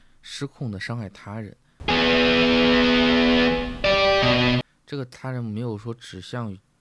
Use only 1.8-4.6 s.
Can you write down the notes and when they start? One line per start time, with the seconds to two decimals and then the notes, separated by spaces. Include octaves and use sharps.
1.89 B3 G#4
3.85 G4 D5
4.22 B2